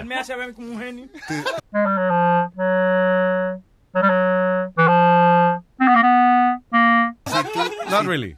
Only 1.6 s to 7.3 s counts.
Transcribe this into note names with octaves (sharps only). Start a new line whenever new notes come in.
G#3
G3
F#3
F3
F#3
F#3
G3
F#3
E3
F3
C4
B3
A#3
B3
A#3